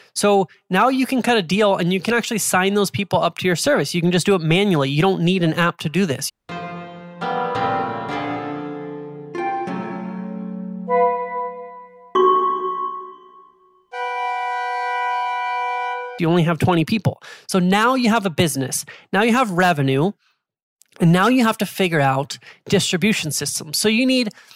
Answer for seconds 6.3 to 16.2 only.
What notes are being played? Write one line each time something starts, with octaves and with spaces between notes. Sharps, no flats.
F3 C5
G3 A#3 B3 E4
A#2 C#3 F3 G3 A3 C4
D3 F3 G#4 A4
F4 G5
F#3 A3 C#4
B4 F5
F#4 C#6
B4 F#5 G5